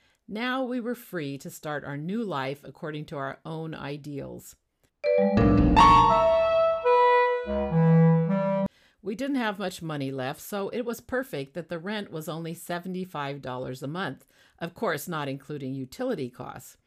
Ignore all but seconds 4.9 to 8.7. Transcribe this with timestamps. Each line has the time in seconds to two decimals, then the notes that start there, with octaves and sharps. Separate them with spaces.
5.04 B4 D5
5.18 G3 G#3
5.37 B1 A2 F3 D4 A#4
5.57 D#1 B1
5.77 A5 A#5 C#6
6.10 E5
6.85 B4
7.46 C#2
7.72 E3
8.28 G3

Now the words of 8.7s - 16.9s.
We didn't have much money left, so it was perfect that the rent was only $75 a month, of course, not including utility costs.